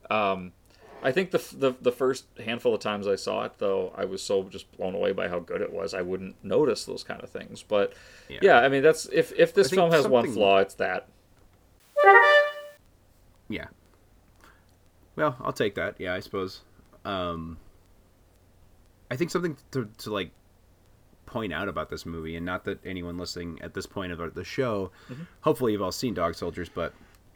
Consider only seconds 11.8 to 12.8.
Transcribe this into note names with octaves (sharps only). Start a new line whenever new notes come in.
D5
G4
A#4
D5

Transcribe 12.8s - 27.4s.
Yeah. Well, I'll take that. Yeah, I suppose. Um, I think something to, to like point out about this movie, and not that anyone listening at this point of the show, hopefully you've all seen Dog Soldiers, but